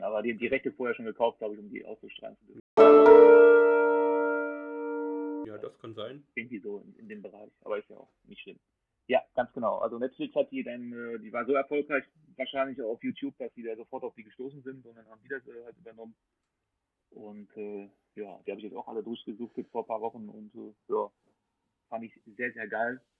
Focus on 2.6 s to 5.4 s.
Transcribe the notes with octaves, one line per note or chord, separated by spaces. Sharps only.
A3 D4 A4 E5
A#4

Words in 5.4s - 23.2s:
Ja, das kann sein. Irgendwie so in, in dem Bereich. Aber ist ja auch nicht schlimm. Ja, ganz genau. Also Netflix hat die dann, äh, die war so erfolgreich wahrscheinlich auch auf YouTube, dass die da sofort auf die gestoßen sind und dann haben die das äh, halt übernommen. Und äh, ja, die habe ich jetzt auch alle durchgesucht jetzt vor ein paar Wochen und äh, ja, fand ich sehr, sehr geil